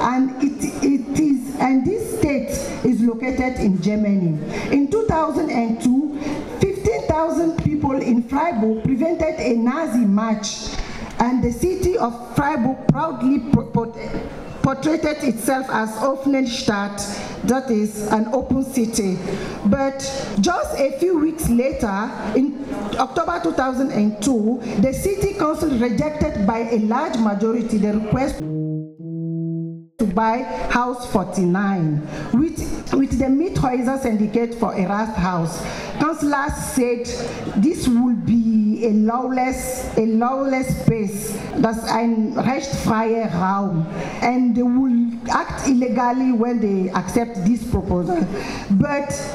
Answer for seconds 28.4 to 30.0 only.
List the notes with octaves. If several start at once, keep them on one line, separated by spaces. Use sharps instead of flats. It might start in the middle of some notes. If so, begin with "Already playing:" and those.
Already playing: D#3
E3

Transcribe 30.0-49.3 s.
to buy House 49, with, with the Mietshäuser syndicate for a Rast house. Councillors said this would be a lawless, a lawless space. Das ein rechtsfreier Raum. And they will act illegally when they accept this proposal. But